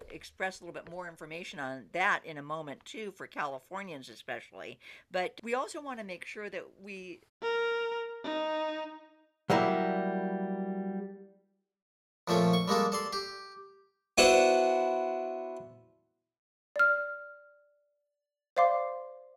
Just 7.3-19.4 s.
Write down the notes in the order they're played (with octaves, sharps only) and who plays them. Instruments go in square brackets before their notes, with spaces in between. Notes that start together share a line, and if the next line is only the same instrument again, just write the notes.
[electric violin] A#4
D#4
[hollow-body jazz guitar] F#3 G3 A#3 E4
[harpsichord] F2 A#2 F3 A3 C#4
C#6
G3 G#3 A#3 D4 A4
A4 D5 C6
G4
B3 D4 E4 F#4 B4 C5
[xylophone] D5 F6
C5 D5 F5 C6 D6